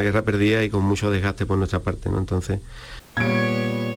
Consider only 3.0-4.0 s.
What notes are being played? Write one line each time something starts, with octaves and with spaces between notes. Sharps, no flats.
A#2 G3 B3 B4 C#5 G#6 D7